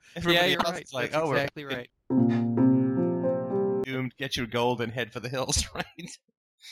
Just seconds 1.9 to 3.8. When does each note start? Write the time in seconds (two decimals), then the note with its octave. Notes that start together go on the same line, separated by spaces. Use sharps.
2.10 C3
2.17 A#2
2.57 C3
2.97 F3
3.23 C4
3.50 G3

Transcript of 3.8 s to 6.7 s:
doomed. Get your gold and head for the hills, right?